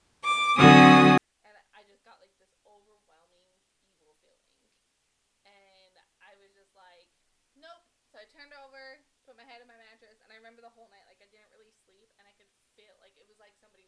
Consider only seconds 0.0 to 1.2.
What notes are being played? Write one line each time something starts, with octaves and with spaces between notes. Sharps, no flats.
D6
D3 F#3 C4 F#4 G#5 D#6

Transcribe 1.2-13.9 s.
And I just got like this overwhelming evil feeling, and I was just like, nope. So I turned over, put my head in my mattress, and I remember the whole night like I didn't really sleep, and I could feel like it was like somebody